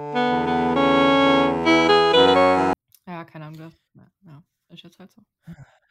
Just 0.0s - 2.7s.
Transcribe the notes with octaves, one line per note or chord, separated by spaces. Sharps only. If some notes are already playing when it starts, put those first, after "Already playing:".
Already playing: D3
B3
E2
B3
D3 C#4
E2
E3 E4
G#4
F#2 B4
B4
C#5
E3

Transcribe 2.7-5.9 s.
Ja, keine Ahnung. Ja, ja, ist jetzt halt so.